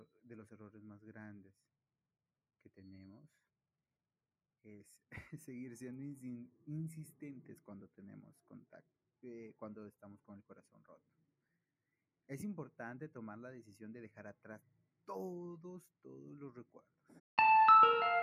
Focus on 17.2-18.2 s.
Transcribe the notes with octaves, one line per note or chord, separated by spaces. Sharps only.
A5
E6
A#4
F5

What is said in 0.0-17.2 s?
de los errores más grandes que tenemos es seguir siendo insistentes cuando tenemos contacto, eh, cuando estamos con el corazón roto. Es importante tomar la decisión de dejar atrás todos, todos los recuerdos